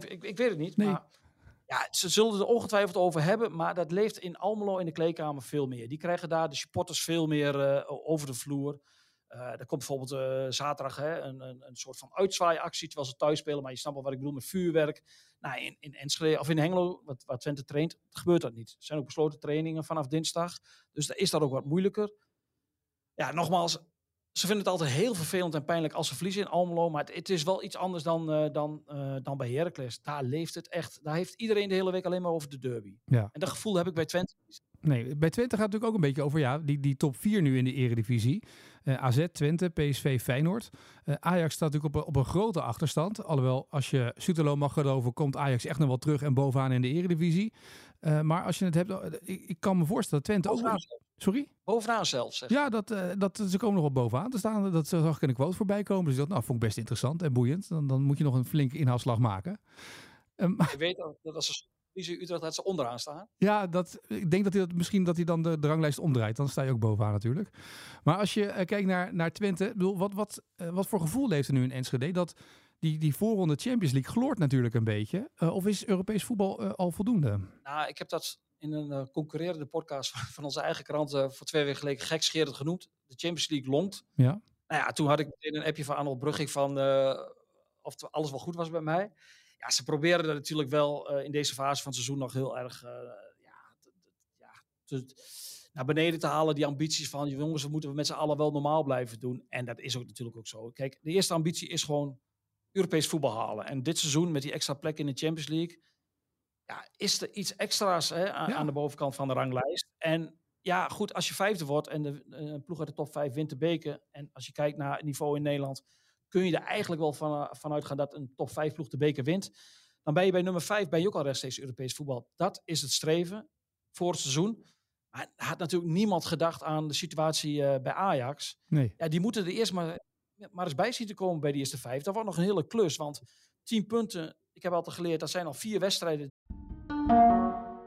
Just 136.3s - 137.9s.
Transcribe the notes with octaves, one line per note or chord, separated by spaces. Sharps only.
D4
D#4
D4
G#3
A#3
F#3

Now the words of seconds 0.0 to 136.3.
ik, ik weet het niet. Nee. Maar ja, ze zullen er ongetwijfeld over hebben. Maar dat leeft in Almelo in de kleedkamer veel meer. Die krijgen daar de supporters veel meer eh, over de vloer. Uh, er komt bijvoorbeeld uh, zaterdag hè, een, een, een, soort van uitzwaaiactie terwijl ze thuis spelen. Maar je snapt wel wat ik bedoel met vuurwerk. Nou, in, in Enschede of in Hengelo, wat, wat Twente traint, gebeurt dat niet. Er zijn ook besloten trainingen vanaf dinsdag. Dus daar is dat ook wat moeilijker. Ja, nogmaals, ze vinden het altijd heel vervelend en pijnlijk als ze verliezen in Almelo. Maar het, het is wel iets anders dan, uh, dan, uh, dan bij Heracles. Daar leeft het echt. Daar heeft iedereen de hele week alleen maar over de derby. Ja. En dat gevoel heb ik bij Twente. Nee, bij Twente gaat het natuurlijk ook een beetje over ja, die, die top 4 nu in de eredivisie. Uh, AZ, Twente, PSV, Feyenoord. Uh, Ajax staat natuurlijk op een, op een grote achterstand. Alhoewel, als je Sutelo mag erover, komt Ajax echt nog wel terug en bovenaan in de eredivisie. Uh, maar als je het hebt, ik, ik kan me voorstellen dat Twente ook... Sorry? Bovenaan zelfs. Zeg. Ja, dat, dat, ze komen nog op bovenaan te staan. Dat zag ik in een quote voorbij komen. Dus dat nou, vond ik best interessant en boeiend. Dan, dan moet je nog een flinke inhaalslag maken. Um, je weet dat als ze verliezen Utrecht dat ze onderaan staan. Ja, dat, ik denk dat hij dat misschien dat hij dan de, de ranglijst omdraait. Dan sta je ook bovenaan natuurlijk. Maar als je uh, kijkt naar, naar Twente, bedoel, wat, wat, uh, wat voor gevoel leeft er nu in Enschede? Dat die, die voorronde Champions League gloort natuurlijk een beetje. Uh, of is Europees voetbal al voldoende? Nou, ik heb dat in een concurrerende podcast van onze eigen krant voor twee weken geleden gekscherend genoemd. De Champions League longt. Ja. Nou ja, toen had ik meteen een appje van Arnold Brugging van of alles wel goed was bij mij ja, ze proberen er natuurlijk wel in deze fase van het seizoen nog heel erg ja, ja, naar beneden te halen. Die ambities van, jongens, we moeten met z'n allen wel normaal blijven doen. En dat is ook natuurlijk ook zo. Kijk, de eerste ambitie is gewoon Europees voetbal halen. En dit seizoen met die extra plek in de Champions League, ja, is er iets extra's hè, aan, ja. aan de bovenkant van de ranglijst. En ja, goed, als je vijfde wordt en de uh, ploeg uit de top vijf wint de beker. En als je kijkt naar het niveau in Nederland kun je er eigenlijk wel van, vanuit gaan dat een top 5 ploeg de beker wint. Dan ben je bij nummer 5 ben je ook al rechtstreeks Europees voetbal. Dat is het streven voor het seizoen. Maar had natuurlijk niemand gedacht aan de situatie uh, bij Ajax. Nee. Ja, die moeten er eerst maar, maar eens bij zien te komen bij die eerste vijf. Dat wordt nog een hele klus, want 10 punten, ik heb altijd geleerd, dat zijn al vier wedstrijden